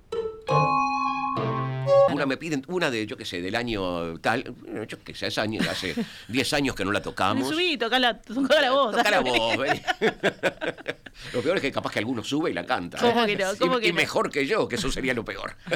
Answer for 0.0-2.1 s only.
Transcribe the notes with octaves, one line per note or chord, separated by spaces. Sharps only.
A4
D3 C4 C5 G#5 C6 C#6
A2 C3
C5 C#5 G5 C#6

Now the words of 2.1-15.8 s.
algunas me piden una de, yo qué sé, del año tal, eh, yo qué sé, años, hace 10 años que no la tocamos. Subí, toca la, toca la voz. Toca la voz. Lo peor es que capaz que alguno sube y la canta. ¿Cómo ¿eh? que no? Y- ¿Cómo y, que no? mejor que yo, que eso sería lo peor.